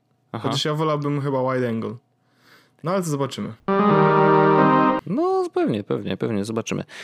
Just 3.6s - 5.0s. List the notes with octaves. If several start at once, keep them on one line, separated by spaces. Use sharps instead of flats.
G3
G#3
D#3 G3
C4 D#4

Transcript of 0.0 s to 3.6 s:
Aha. chociaż ja wolałbym chyba wide angle. No ale to zobaczymy.